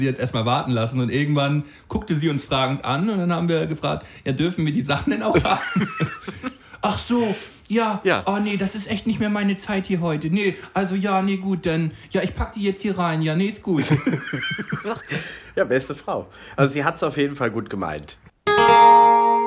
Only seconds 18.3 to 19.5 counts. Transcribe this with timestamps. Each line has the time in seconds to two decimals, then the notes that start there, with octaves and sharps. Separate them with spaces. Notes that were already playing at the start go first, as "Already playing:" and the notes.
18.47 G#4
18.57 A#3
18.68 A#3